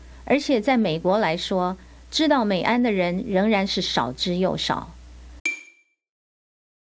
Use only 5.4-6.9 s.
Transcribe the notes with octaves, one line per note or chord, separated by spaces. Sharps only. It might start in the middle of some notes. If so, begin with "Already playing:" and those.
D7